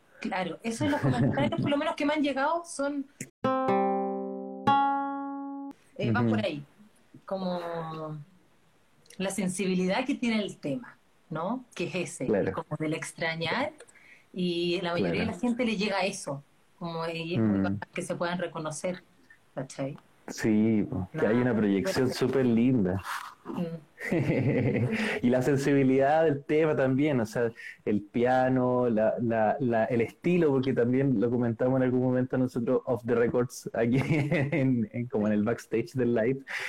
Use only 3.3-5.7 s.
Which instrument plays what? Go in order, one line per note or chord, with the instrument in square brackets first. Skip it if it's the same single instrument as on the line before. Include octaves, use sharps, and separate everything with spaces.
[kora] C4
G3
C#4